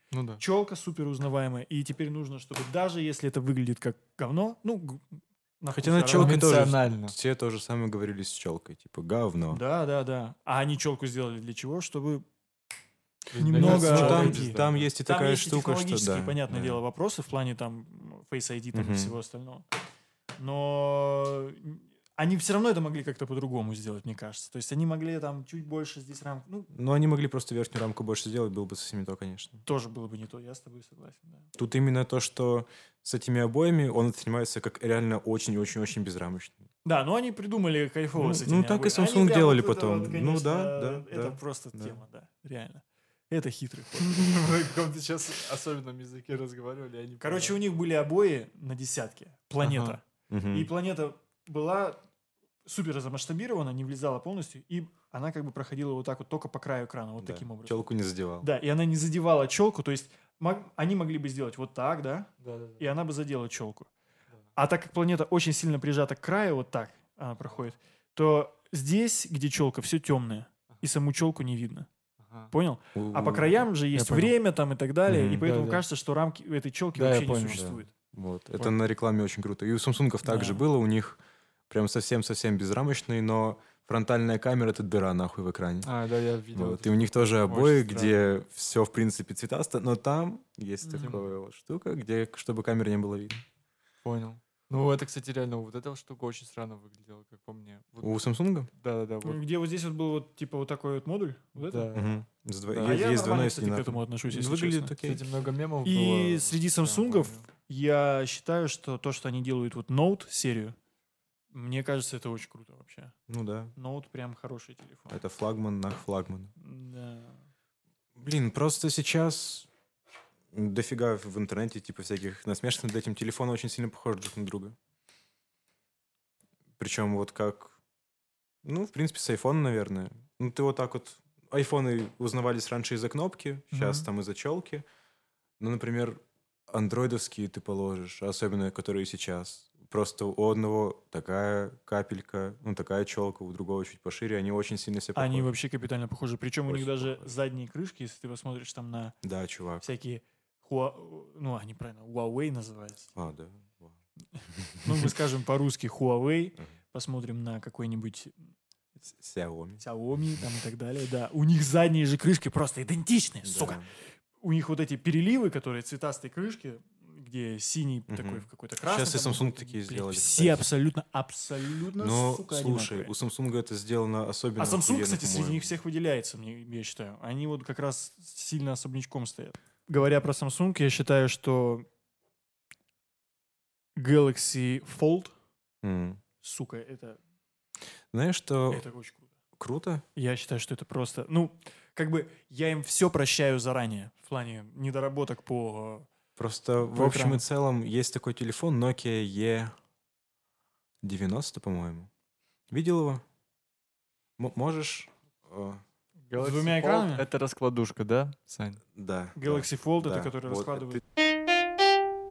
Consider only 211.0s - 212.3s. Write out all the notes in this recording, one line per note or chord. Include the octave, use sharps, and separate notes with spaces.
D#4
F4
G4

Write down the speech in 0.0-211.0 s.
Ну да. Челка супер узнаваемая, и теперь нужно, чтобы даже если это выглядит как говно, ну, на Хотя на челке тоже все то же самое говорили с челкой. Типа, говно. Да, да, да. А они челку сделали для чего? Чтобы Немного Ну, там, там есть и Там такая есть и штука, что да. понятное да. дело, вопросы в плане там Face ID там, и Мгм. всего остального. Но они все равно это могли как-то по-другому сделать, мне кажется. То есть они могли там чуть больше здесь рамку. Ну, Но они могли просто верхнюю рамку больше сделать, было бы совсем не то, конечно. тоже было бы не то, я с тобой согласен, да. Тут именно то, что с этими обоями он воспринимается как реально очень-очень-очень безрамочный. Да, но они придумали кайфово Ну, с этими ну, так и обоями. Samsung Они делали вот потом. вот, Ну, конечно, да, да, Это да, просто да. тема, да, реально. Это хитрый ход. В каком-то сейчас особенном языке разговаривали, Короче, у них были обои на десятке. Планета. И планета была супер замасштабирована, не влезала полностью, и она как бы проходила вот так вот только по краю экрана, вот Да, таким образом. Челку не задевал. Да, и она не задевала челку, то есть мог- они могли бы сделать вот так, да, Да-да-да. и она бы задела челку. Да. А так как планета очень сильно прижата к краю, вот так она проходит, то здесь, где челка, все темное, и саму челку не видно. Ага. Понял? У- А по краям же есть понял. время там и так далее, Мгм. и поэтому Да-да. кажется, что рамки этой челки Да, я вообще не понял, да. существует. Вот. Это Понял. на рекламе очень круто. И у Samsung также Да. было, у них прям совсем-совсем безрамочный, но фронтальная камера— это дыра нахуй в экране. А, да, я видел. Вот. это. И у них тоже обои, где все, в принципе, цветасто, но там есть Мгм. такая вот штука, где, чтобы камеры не было видно. Понял. Ну, это, кстати, реально, вот эта штука очень странно выглядела, как по мне. Вот- У Samsung? Да-да-да, вот. Где вот здесь вот был вот типа вот такой вот модуль, вот это? Да. Мгм. С дво- Да. А Есть, я есть нормально, двойной, кстати, к этому отношусь, если Выглядит честно. окей. Кстати, много мемов И было. среди Да, самсунгов помню. я считаю, что то, что они делают вот Note серию, мне кажется, это очень круто вообще. Ну да. Note прям хороший телефон. Это флагман на флагман. Да. Блин, просто сейчас дофига в интернете, типа, всяких насмешек над этим. Телефоны очень сильно похожи друг на друга. Причем вот как... Ну, в принципе, с iPhone, наверное. Ну, ты вот так вот... Айфоны узнавались раньше из-за кнопки, сейчас Мгм. там из-за челки. Ну, например, андроидовские ты положишь, особенно которые сейчас. Просто у одного такая капелька, ну такая челка, у другого чуть пошире, они очень сильно себя похожи. Они вообще капитально похожи. Причем у них Очень даже похожи. задние крышки, если ты посмотришь там на Да, чувак. всякие Хуа... Ну, они правильно, Huawei называются. А, да. Ну, мы скажем по-русски Huawei, посмотрим на какой-нибудь Xiaomi. Xiaomi там и так далее, да. У них задние же крышки просто идентичные, сука. У них вот эти переливы, которые цветастые крышки, где синий Мгм. такой в какой-то красный. Сейчас и там Samsung какой-то, такие блядь, сделали, Все кстати. абсолютно, абсолютно, Но, сука, слушай, одинаковые. у Samsung это сделано особенно А Samsung, кстати, среди них всех выделяется, мне, я считаю. Они вот как раз сильно особнячком стоят. Говоря про Samsung, я считаю, что Galaxy Fold, М. сука, это, Знаешь, что это очень круто. круто? Я считаю, что это просто... Ну, как бы я им все прощаю заранее в плане недоработок по... Просто в По общем экрану. и целом есть такой телефон Nokia E90, по-моему. Видел его? М- можешь? э, С двумя экранами? Это раскладушка, да, Сань? да. Galaxy Fold, да, это который вот, раскладывается...